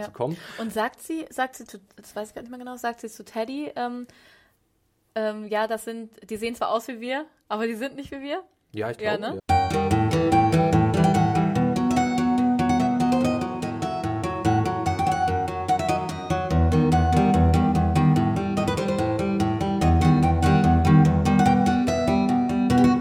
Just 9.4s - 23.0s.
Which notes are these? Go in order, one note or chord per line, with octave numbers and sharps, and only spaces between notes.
F#2 G5
D#3 G3
A2
E3 G3
A2 G5
E3 G3
A2
E3 G3
G5
A2 F#5
E3 G3
B2
F#3
E5
B2 F#5
F#3
B2
F#3
F#5
B2 E5
F#3 D#5
C5
A2 D#5
F#3
A2 D#5
F#3 E5
A2
F#3
A2 F#5
F#3
F#2 F#5
G5
F#3 F#5
F#2
F#3
F#2 F#5
E5
F#3 D#5
F#2 D#5
F#3
E2
D#3 G3
E2 F#5
D#3 G3
E2
D#3 G3
E2
D#3 G3
A2
G3
A2 D#5
B4
G3 C5
C5
A2
G3
A2
G3
E2 D#5
D#3 G3 F#5
E2 G5
D#3 G3 F#5
E2
D#3 G3
E2
D#3 G3
F#5
B2 G5
G3 F#5
B2 E5
G3
B2
G3
B2 F#4
G4
F#4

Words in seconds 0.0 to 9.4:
Ja. zu kommen. Und sagt sie, sagt sie zu, das weiß ich gar nicht mehr genau, sagt sie zu Teddy, ähm, ähm, ja, das sind, die sehen zwar aus wie wir, aber die sind nicht wie wir. Ja, ich Ja, glaube, ne?